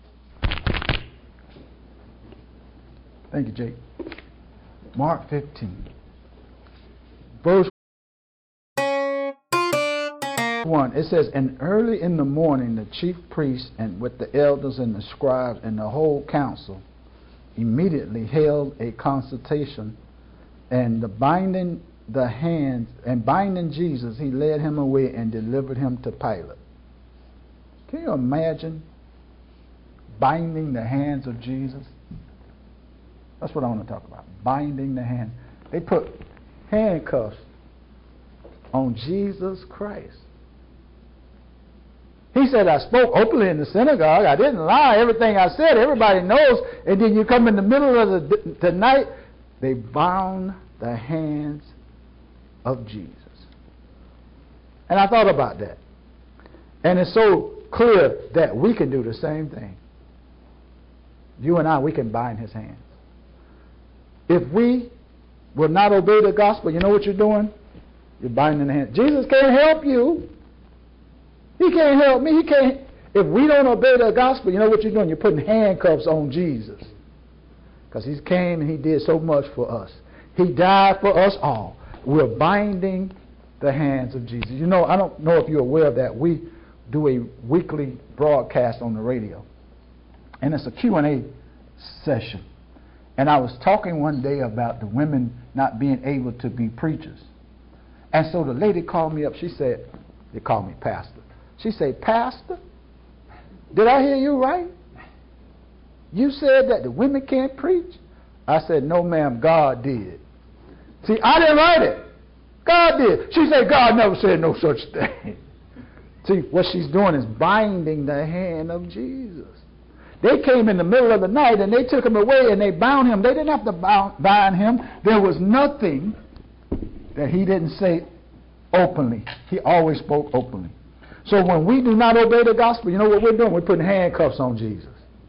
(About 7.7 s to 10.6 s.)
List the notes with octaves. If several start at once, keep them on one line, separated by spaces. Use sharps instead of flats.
C#4
F4
D4
C#4
A#3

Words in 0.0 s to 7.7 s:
15. Thank you, Jake. Mark 15. Verse